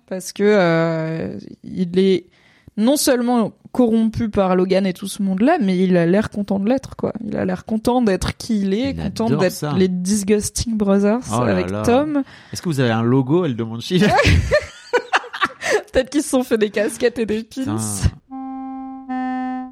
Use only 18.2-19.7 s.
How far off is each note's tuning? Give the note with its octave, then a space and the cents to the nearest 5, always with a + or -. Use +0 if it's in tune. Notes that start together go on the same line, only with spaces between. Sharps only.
C4 +20
C4 -35